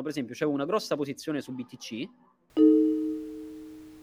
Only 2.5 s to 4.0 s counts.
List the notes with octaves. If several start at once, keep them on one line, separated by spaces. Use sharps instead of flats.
D#4 A4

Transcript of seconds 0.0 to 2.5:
Per esempio, c'avevo una grossa posizione su BTC